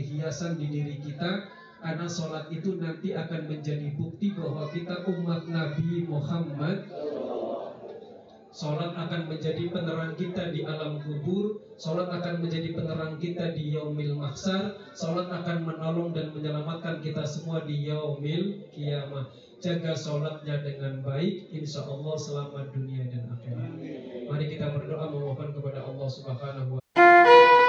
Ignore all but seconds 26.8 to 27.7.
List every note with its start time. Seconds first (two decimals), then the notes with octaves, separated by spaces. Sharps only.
26.96 F4
27.27 B4